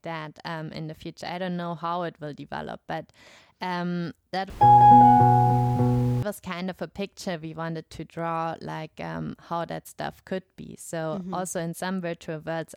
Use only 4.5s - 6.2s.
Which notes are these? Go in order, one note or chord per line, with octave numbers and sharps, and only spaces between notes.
B2 G#5
G#5
B3
F#5
B2
B3
B2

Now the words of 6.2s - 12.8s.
was kind of a picture we wanted to draw, like um, how that stuff could be. So Mm-hmm. also in some virtual worlds,